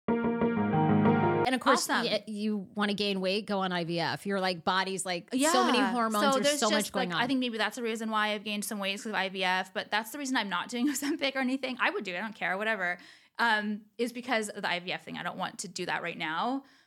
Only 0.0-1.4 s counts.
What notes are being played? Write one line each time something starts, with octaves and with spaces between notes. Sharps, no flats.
A#3
A#3
A#3
G#2
D#3
G#2
A#3
F4